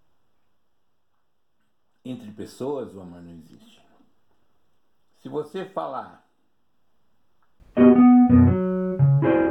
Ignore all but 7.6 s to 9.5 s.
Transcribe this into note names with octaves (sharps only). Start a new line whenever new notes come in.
B3 F#4 G4 D#5
B3 F#5
F#2 B2 B3
F#3
C#3
E4 F#4 G#4 A#4 C5 D5